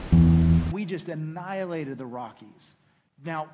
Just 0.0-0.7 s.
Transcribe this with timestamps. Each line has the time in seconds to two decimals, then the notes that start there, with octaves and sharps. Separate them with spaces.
0.12 E2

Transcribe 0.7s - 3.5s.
we just annihilated the Rockies. Now,